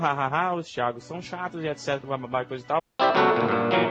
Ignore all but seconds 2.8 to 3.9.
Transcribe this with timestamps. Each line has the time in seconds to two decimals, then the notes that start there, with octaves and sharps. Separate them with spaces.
3.00 C4 E4 G4 D5 E5
3.15 C#2 F#3 B3 F#4 A4 B4
3.36 D2 A#2
3.48 G2 A#2
3.71 A#2 E3 F#3 A#3